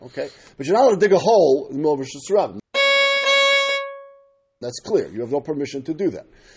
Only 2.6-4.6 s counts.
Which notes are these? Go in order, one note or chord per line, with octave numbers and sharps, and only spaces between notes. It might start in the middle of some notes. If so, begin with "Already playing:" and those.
C#5
C#5